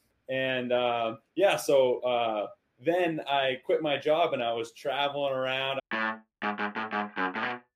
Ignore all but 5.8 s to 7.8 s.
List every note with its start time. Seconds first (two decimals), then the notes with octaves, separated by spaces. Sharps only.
5.93 A2
6.43 G#2
6.59 G#2
6.76 A2
6.92 G#2
7.17 F#2
7.36 A2
7.43 B2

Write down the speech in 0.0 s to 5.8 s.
And uh, yeah, so uh, then I quit my job and I was traveling around.